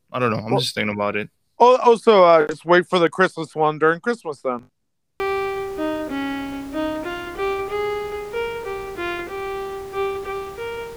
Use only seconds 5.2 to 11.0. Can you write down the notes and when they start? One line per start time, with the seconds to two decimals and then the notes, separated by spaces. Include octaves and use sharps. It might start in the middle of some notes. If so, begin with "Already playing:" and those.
Already playing: G4
5.77 D#4
6.10 C#4
6.73 D#4
7.05 F4
7.37 G4
7.69 G#4
8.33 A#4
8.65 G4
8.97 F4
9.29 G4
9.93 G4
10.25 G4
10.57 A#4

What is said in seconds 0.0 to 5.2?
I don't know. I'm Well- just thinking about it. oh, also, uh, just wait for the Christmas one during Christmas then.